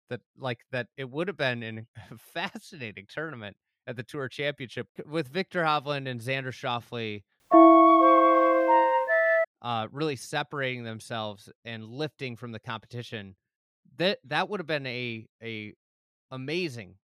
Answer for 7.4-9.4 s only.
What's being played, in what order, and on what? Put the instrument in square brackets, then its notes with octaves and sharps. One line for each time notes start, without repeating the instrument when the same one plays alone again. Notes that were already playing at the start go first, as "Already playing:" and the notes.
[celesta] E4 E5 F5 [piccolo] C#6
[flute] C5
[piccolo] A#5
[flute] E5 [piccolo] A6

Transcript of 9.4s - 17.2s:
uh, really separating themselves and lifting from the competition. That that would have been a a amazing